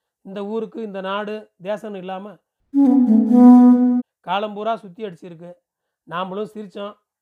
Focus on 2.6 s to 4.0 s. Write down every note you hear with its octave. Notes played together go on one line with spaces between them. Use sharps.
C#4
B3
A3
B3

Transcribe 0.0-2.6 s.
இந்த ஊருக்கு இந்த நாடு தேசம்னு இல்லாமல்